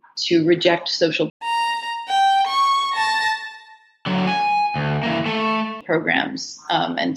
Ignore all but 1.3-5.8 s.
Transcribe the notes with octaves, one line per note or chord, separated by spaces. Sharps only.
A#5
G5
C#6
A5 A#6
D3 F#3
G#5
D2
E3 A#3
A3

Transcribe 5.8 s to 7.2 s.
programs um, and